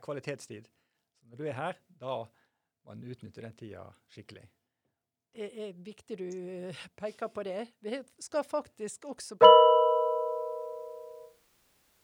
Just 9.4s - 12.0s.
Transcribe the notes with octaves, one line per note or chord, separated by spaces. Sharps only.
A#4 B4 D#5 B5 E6 F#7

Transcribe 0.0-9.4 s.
kvalitetstid. Så når du er her, da må utnytter den tida skikkelig. Det er viktig du eh, peker på det. Vi skal faktisk også